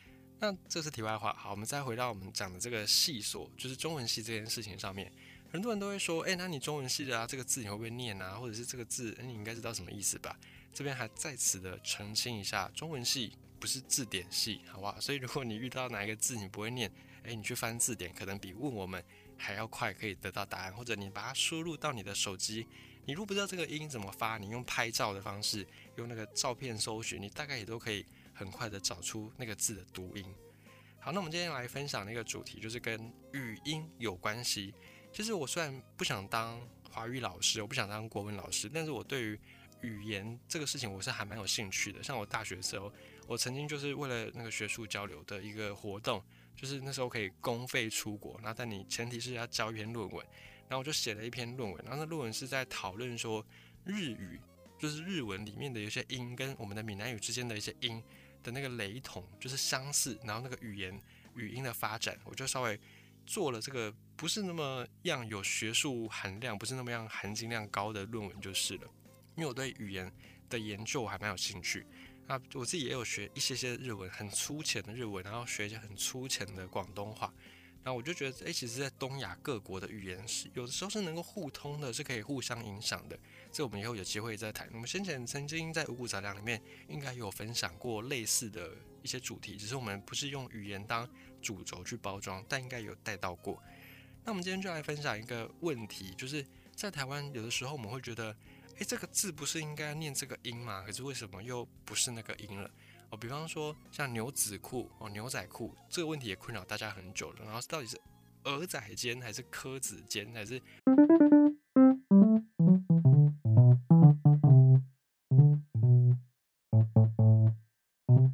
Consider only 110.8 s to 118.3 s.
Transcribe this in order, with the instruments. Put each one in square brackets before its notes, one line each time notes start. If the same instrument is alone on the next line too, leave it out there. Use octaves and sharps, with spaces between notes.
[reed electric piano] C4
D4
E4
D4
D4
C4
G3
A3
E3
F#3
E3
C3
D3
A2
B2
E3
D3
D3
D3
C3
C3
D3
A2
B2
A2
A2
A2
B2
C3